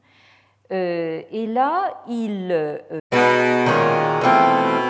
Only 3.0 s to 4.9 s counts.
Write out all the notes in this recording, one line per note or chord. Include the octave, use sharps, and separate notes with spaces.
B2 G#3 B3 D#4
A#2 D#3 G#3 C#4 F#4
B2 E3 A3 C4 F4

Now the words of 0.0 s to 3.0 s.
Euh, et là, il